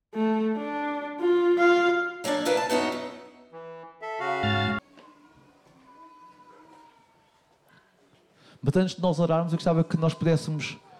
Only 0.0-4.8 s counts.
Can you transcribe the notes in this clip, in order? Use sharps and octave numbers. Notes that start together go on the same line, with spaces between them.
A3
D4
F4
F4 F5
F#3 A#3 C#4 D4 D5
D2 A#3 E4 A#4 B4 F5
A5
F#2 B3 D#4 F#4
F#2
E3
A4 E5
C#3 F#4 F5
G#2 F6 A6